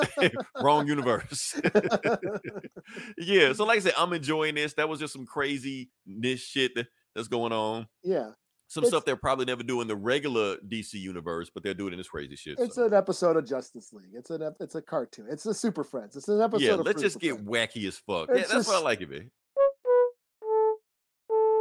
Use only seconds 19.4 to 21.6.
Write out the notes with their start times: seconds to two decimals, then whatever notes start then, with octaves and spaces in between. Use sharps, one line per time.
19.58 C#5
19.87 B4
20.44 A4
21.30 A4